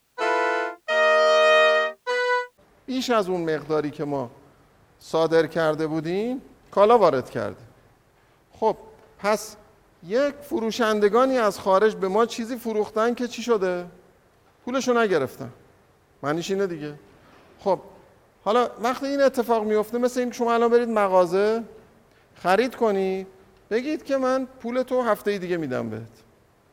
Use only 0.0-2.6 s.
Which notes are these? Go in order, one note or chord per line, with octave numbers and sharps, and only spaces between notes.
E4 F4 A4 B4
A#3 G4 A#4 D#5
B4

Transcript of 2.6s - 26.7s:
بیش از اون مقداری که ما صادر کرده بودیم کالا وارد کرده خب پس یک فروشندگانی از خارج به ما چیزی فروختن که چی شده؟ پولشو نگرفتن. معنیش اینه دیگه. خب حالا وقتی این اتفاق میفته مثل این شما الان برید مغازه خرید کنی بگید که من پول تو هفته دیگه میدم بهت.